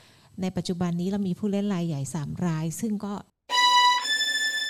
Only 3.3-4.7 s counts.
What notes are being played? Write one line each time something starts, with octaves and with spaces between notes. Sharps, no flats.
B5
A6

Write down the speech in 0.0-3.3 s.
ในปัจจุบันนี้เรามีผู้เล่นรายใหญ่ 3 ราย ซึ่งก็